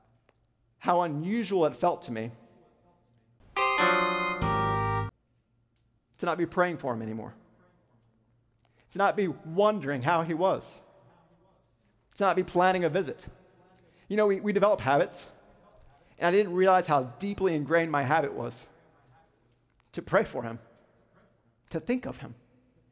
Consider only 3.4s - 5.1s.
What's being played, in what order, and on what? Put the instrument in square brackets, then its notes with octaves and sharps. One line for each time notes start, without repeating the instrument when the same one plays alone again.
[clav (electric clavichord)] G4 C5 [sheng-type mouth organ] C6 D#6
[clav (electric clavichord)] F3 F#3 D4
[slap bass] G#1 [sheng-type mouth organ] G4 A#4